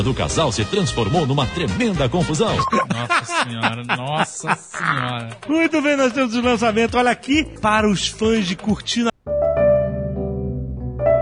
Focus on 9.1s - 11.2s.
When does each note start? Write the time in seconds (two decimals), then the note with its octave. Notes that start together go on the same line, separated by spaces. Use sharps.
9.26 D2 D5
9.42 E5
9.57 C3 G3 B3 D5
9.87 D2
10.16 C3 G3 B3
10.46 C2
10.77 B2 B3
10.99 D5
11.06 E5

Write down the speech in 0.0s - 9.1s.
do casal se transformou numa tremenda confusão. Nossa senhora, nossa senhora. Muito bem, nós temos o lançamento. Olha aqui, para os fãs de curtindo